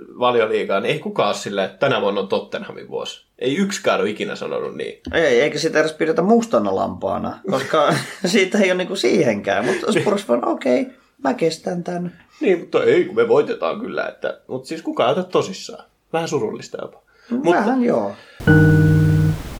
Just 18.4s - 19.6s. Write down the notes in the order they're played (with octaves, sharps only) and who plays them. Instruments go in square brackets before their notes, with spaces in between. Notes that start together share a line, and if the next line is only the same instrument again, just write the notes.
[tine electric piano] G2 D#3 F#6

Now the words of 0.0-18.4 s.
valioliigaan, niin ei kukaan ole silleen, että tänä vuonna on Tottenhamin vuosi. Ei yksikään ole ikinä sanonut niin. Ei, eikä sitä edes pidetä mustana lampaana, koska siitä ei ole niinku siihenkään. Mutta Spurs vaan, okei, okay, mä kestän tän. Niin, mutta ei, kun me voitetaan kyllä. Että, mutta siis kukaan ei ota tosissaan. Vähän surullista jopa. Mutta, Vähän joo.